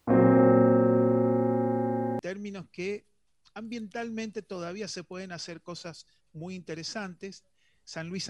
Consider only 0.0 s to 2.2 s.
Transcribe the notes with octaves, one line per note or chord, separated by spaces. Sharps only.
A#2 F#3 C4